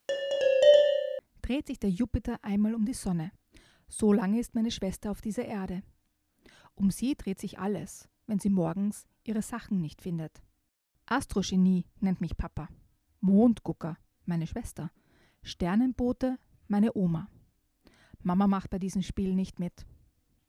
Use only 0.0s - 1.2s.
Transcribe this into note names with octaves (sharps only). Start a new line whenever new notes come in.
C#5
C#5
C5
D5
C#5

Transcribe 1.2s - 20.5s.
dreht sich der Jupiter einmal um die Sonne. So lange ist meine Schwester auf dieser Erde. Um sie dreht sich alles, wenn sie morgens ihre Sachen nicht findet. Astrogenie nennt mich Papa. Mondgucker, meine Schwester. Sternenbote, meine Oma. Mama macht bei diesem Spiel nicht mit.